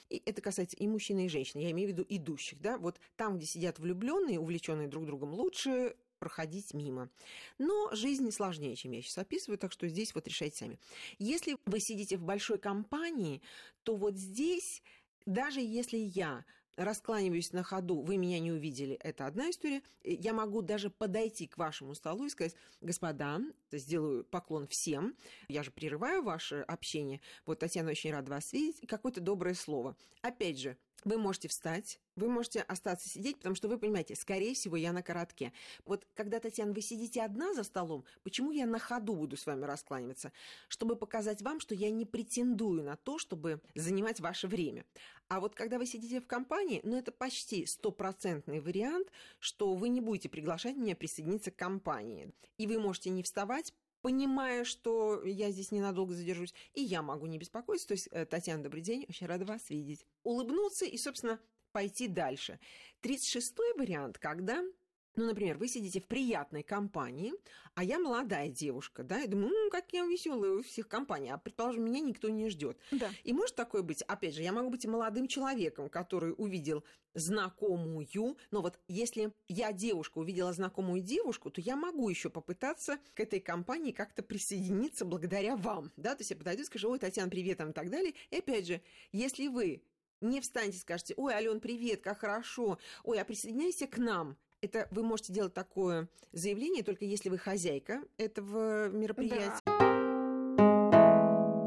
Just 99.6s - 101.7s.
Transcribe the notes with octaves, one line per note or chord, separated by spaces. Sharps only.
G#4
C4 G4 A#4
G#3
E3 G#3 A3